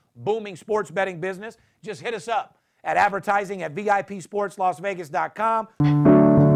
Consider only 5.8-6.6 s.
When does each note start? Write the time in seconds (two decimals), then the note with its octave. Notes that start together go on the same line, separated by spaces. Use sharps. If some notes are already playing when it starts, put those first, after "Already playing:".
Already playing: D3
6.05 F#3 A3 D4
6.37 D3